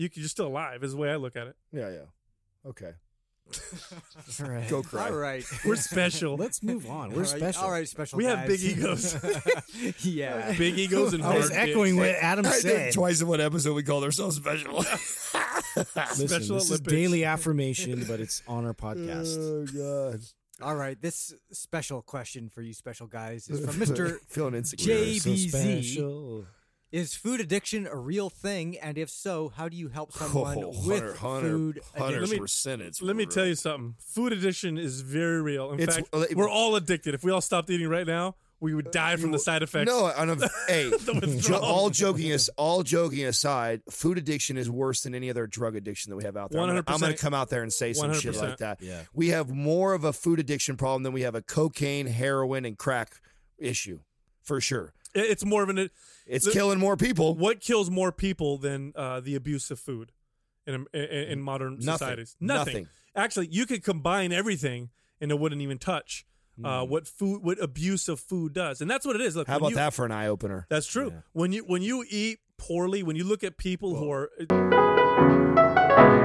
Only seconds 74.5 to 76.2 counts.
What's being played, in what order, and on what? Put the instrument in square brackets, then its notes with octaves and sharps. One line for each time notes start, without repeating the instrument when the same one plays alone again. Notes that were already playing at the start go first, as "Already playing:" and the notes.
Already playing: [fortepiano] F#2 F#3 B3
B4
G#4
B4
E2 C#3 F#3 B3
E5
F#5
C#5
C#2 B2 G#3 B3 E5